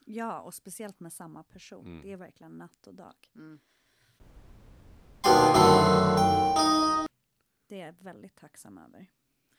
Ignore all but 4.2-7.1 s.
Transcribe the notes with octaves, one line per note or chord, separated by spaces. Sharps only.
D#2 B2 D4 G5 G#5 C6
F#2 D3 D#3 A3 E4 C6
G5
D#4 D#5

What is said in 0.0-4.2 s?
Ja, och speciellt med samma person. Mm. Det är verkligen natt och dag. Mm.